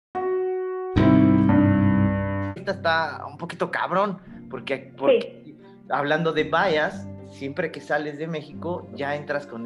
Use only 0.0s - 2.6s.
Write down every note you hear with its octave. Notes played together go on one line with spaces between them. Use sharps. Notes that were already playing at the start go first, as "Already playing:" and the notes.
F#4
C2 G#2 D#3 C4 E4
G2